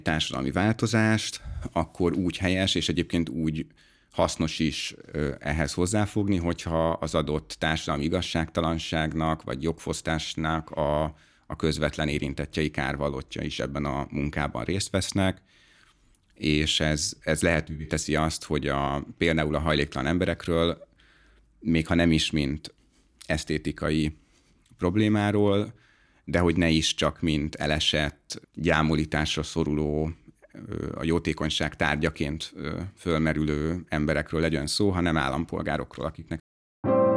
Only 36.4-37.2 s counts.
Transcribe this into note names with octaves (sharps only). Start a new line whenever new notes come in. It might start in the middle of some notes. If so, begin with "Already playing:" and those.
A2 G3 C4 G4 C5